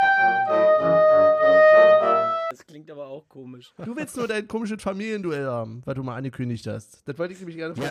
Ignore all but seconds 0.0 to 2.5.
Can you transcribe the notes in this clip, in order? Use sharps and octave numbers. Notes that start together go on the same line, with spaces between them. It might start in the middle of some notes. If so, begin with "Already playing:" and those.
Already playing: G5
A#2 F#3 A3
A2 F#3 A3 D#5
F#2 C#3 E3 G#3 D#5
G2 D3 F#3
F#2 D3 F#3 D#5
A#2 F#3 A3
A#2 G3 A#3 E5